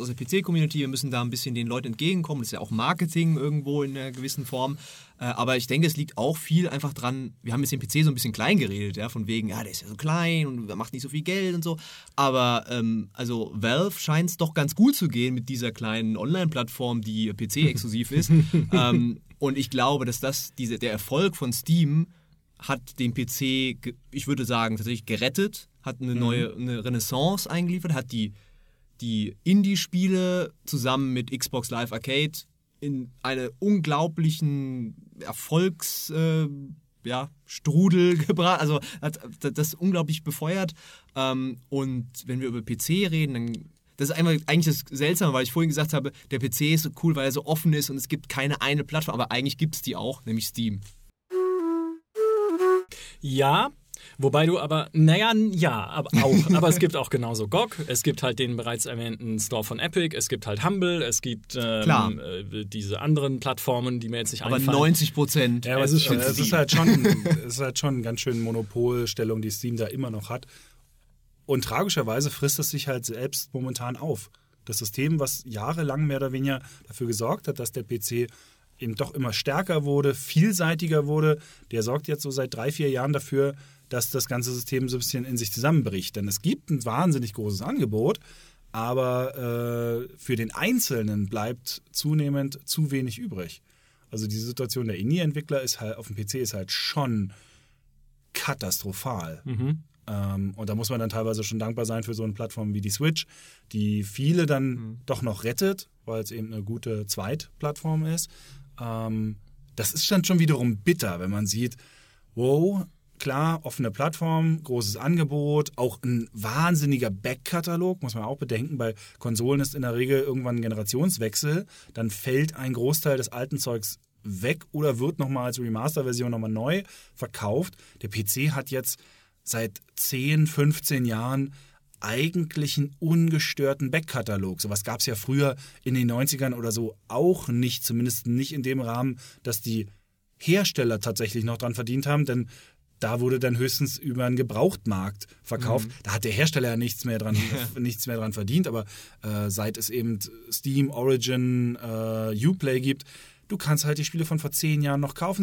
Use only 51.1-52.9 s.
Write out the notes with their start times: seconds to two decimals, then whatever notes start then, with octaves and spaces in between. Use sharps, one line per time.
51.32 F#4
51.60 E4
52.16 A4
52.37 G#4
52.50 E4
52.59 F#4